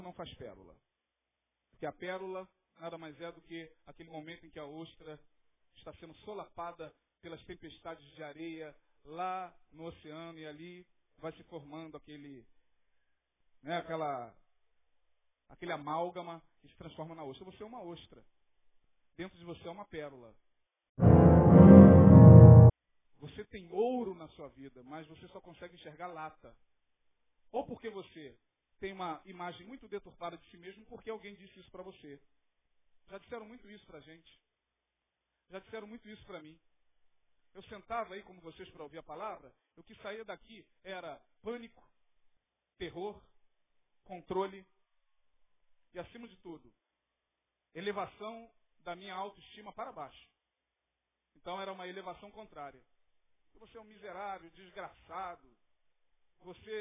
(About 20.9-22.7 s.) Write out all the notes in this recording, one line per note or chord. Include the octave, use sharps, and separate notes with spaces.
E2 A2 D3 E3 F3
F1 F#2 D#3 F3 G3 C4
F1 C#2 A#2 D#3 E3